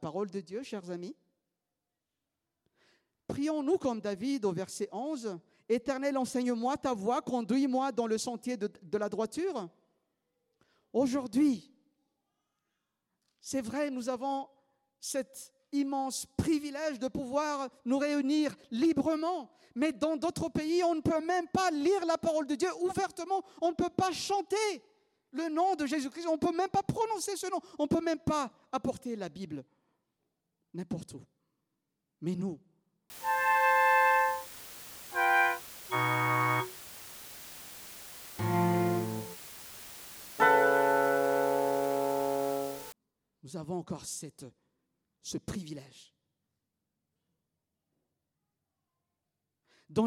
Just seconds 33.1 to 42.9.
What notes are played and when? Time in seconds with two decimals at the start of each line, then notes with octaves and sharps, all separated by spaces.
33.24 C5 A5
35.15 F4 B4 G5
35.91 B2 D#4 C#6
38.39 A2 F3 F4
40.40 C#3 A4 B4 F#5